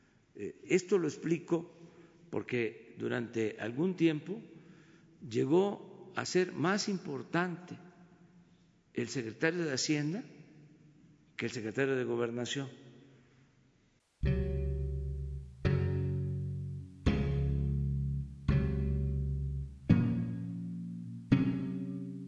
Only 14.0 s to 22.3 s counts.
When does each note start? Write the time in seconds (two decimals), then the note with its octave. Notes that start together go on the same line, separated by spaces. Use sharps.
14.23 C#2 C3 F#3
15.65 F#2 C#3 F#3
17.06 C#2 C#3 F3 G#3
18.48 C#2 C3 F#3
19.90 A#2 F3 A#3 C#4
21.31 C3 F#3 C#4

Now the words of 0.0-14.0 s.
Eh, esto lo explico porque durante algún tiempo llegó a ser más importante el secretario de Hacienda que el secretario de Gobernación,